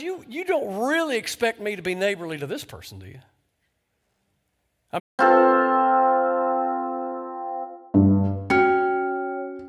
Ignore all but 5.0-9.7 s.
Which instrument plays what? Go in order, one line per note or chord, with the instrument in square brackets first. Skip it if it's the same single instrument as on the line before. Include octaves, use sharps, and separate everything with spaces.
[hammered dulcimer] C4 F4 A4
[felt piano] G2
[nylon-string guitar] C#4 [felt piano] F#4 C#7 [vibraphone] C#5 [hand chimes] G5 F6